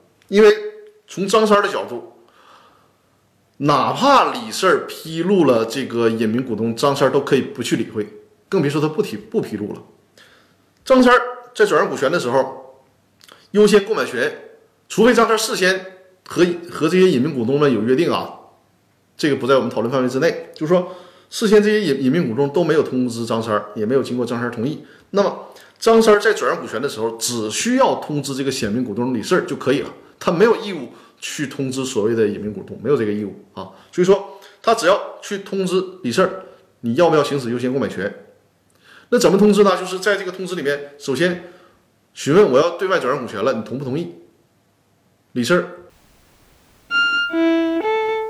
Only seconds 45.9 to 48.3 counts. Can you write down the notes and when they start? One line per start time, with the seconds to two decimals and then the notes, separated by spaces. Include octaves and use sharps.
46.92 F6
47.32 E4
47.83 A4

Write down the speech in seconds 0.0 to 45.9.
因为从张三的角度，哪怕李四儿披露了这个隐名股东，张三都可以不去理会，更别说他不提不披露了。张三在转让股权的时候，优先购买权。除非张三事先和和这些隐名股东们有约定啊，这个不在我们讨论范围之内。就是说，事先这些隐隐名股东都没有通知张三儿，也没有经过张三儿同意，那么张三儿在转让股权的时候，只需要通知这个显名股东李四儿就可以了，他没有义务去通知所谓的隐名股东，没有这个义务啊。所以说，他只要去通知李四儿你要不要行使优先购买权？那怎么通知呢？就是在这个通知里面，首先询问我要对外转让股权了，你同不同意？李四儿